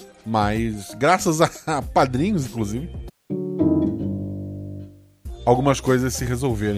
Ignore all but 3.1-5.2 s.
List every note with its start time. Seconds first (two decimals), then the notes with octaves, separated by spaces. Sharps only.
3.30 D3 F#3
3.59 F2 D3 D#3 G3 D#4 E4
3.84 A1
4.00 G1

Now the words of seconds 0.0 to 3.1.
mas graças a padrinhos, inclusive,